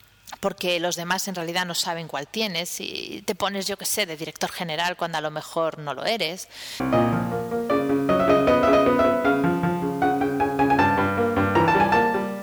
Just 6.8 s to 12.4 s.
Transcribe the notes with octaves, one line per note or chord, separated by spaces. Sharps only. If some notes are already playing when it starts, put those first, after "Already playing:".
Already playing: C2
A#2 D#5
F3
A#3
A#3
C#3 D5
C#3
F#3 D#5
E5
C#3 D#5
B3 D#5
C#3 E5
D#5
B3
E5
B3
C#3 F5
F3
F3
C#3
C#3 F#5
C#3 G5
C#3 G#5
C#3 G#5
G#5
G2 A5
G2
A#3
G2
E3 A#5
A5
G3
G#5
A#3 A5
G3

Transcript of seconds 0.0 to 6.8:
porque los demás en realidad no saben cuál tienes y te pones, yo qué sé, de director general cuando a lo mejor no lo eres.